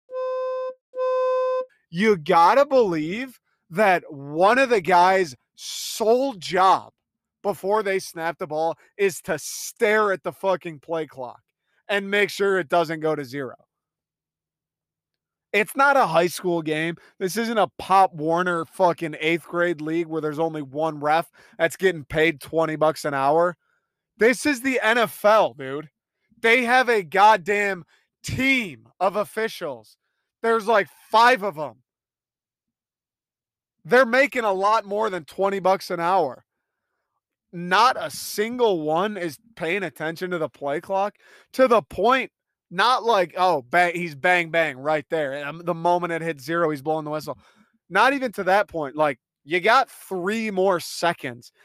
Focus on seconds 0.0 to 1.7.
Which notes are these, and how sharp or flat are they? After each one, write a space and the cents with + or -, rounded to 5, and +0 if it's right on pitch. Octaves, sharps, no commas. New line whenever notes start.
C5 -30
C5 -35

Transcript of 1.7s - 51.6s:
You gotta believe that one of the guys' sole job before they snap the ball is to stare at the fucking play clock and make sure it doesn't go to zero. It's not a high school game. This isn't a Pop Warner fucking eighth grade league where there's only one ref that's getting paid 20 bucks an hour. This is the NFL, dude. They have a goddamn team of officials. There's like five of them. They're making a lot more than 20 bucks an hour. Not a single one is paying attention to the play clock to the point not like, oh, bang, he's bang, bang right there. And um, the moment it hits zero, he's blowing the whistle. Not even to that point. Like, you got three more seconds.